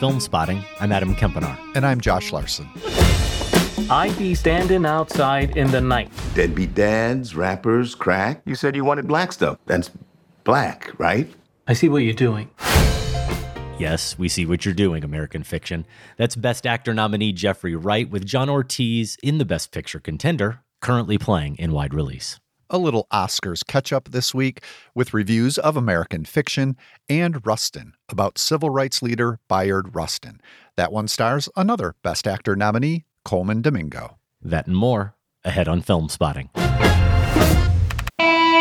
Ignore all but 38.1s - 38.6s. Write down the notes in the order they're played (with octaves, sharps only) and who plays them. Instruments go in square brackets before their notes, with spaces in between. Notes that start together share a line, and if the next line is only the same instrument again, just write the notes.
[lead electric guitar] E4